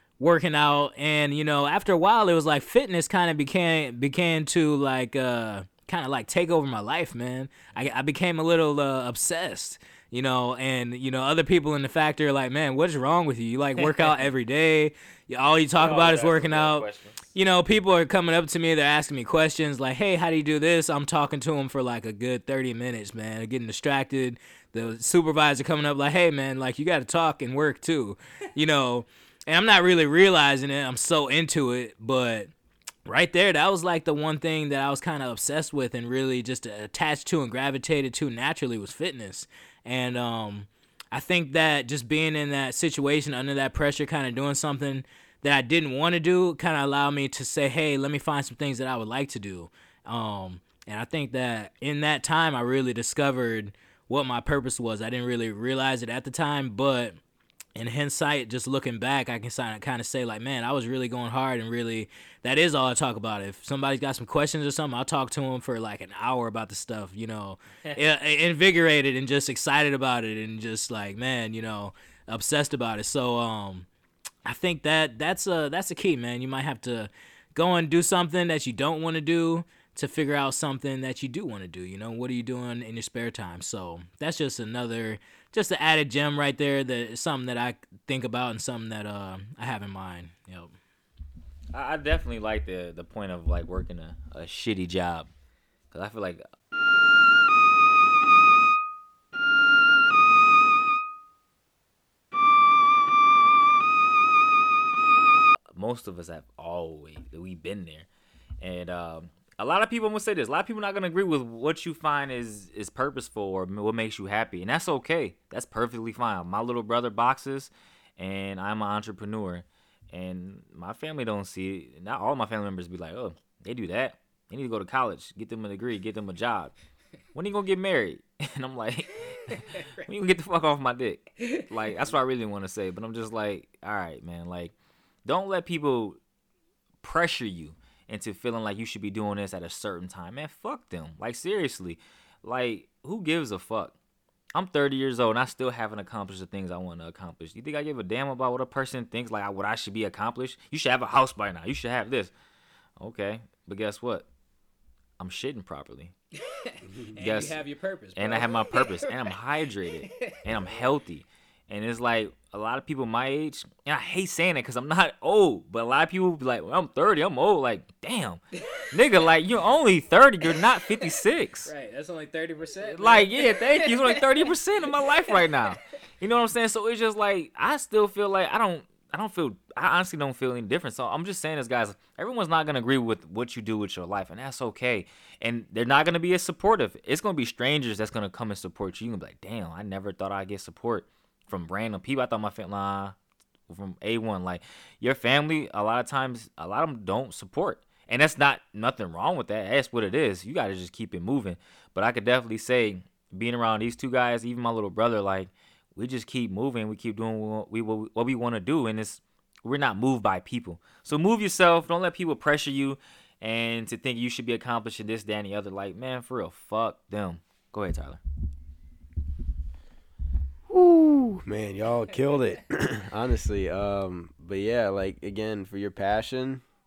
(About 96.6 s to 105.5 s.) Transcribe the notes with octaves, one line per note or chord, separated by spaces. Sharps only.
F6
D#6
D#6
F6
D#6
D6
D6
D#6
D#6